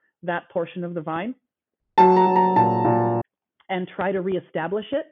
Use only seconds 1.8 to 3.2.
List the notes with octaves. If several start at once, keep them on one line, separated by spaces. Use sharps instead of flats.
F#3 A5
A#5
F#3
A#5
A#2 A5
A#2